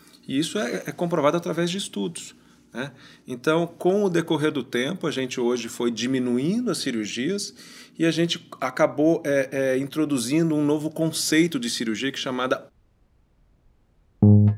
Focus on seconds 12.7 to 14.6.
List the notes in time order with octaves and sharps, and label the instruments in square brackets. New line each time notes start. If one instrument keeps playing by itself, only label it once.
[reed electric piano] G#2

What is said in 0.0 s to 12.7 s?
E isso é, é comprovado através de estudos. Né? Então, com o decorrer do tempo, a gente hoje foi diminuindo as cirurgias e a gente acabou é, é, introduzindo um novo conceito de cirurgia que é chamada